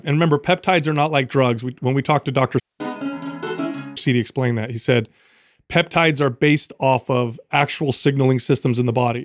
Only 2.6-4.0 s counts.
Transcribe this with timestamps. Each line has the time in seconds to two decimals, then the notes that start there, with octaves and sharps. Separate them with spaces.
2.80 G#3 B3 D#4
2.96 G#3 C#4
3.12 E2
3.22 C#4
3.28 E2
3.42 G#3 F#4 A4
3.58 G#3 C#4 E4
3.73 C#3 C#4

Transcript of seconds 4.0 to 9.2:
Seedy, explained that he said peptides are based off of actual signaling systems in the body.